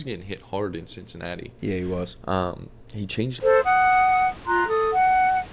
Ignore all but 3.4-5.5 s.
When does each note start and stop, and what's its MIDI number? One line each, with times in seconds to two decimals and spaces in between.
3.42 3.58 69
3.42 3.58 72
3.63 4.28 78
3.63 4.28 87
4.46 4.65 65
4.46 4.65 82
4.46 4.65 84
4.46 4.65 90
4.67 4.90 69
4.67 4.90 87
4.92 5.39 78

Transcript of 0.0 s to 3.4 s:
getting hit hard in Cincinnati. Yeah, he was. Um, he changed